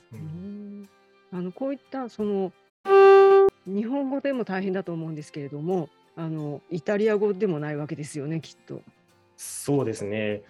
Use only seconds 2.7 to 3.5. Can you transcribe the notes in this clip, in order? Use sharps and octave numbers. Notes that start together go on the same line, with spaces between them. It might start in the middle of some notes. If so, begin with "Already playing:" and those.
G4